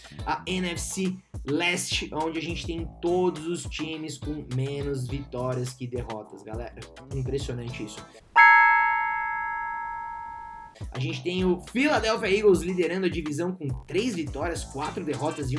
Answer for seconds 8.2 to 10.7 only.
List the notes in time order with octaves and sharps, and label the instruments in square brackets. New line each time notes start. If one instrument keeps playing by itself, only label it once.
[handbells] A5 A#5 E6 G#6 C7 C#7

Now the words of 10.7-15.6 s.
A gente tem o Philadelphia Eagles liderando a divisão com três vitórias, quatro derrotas e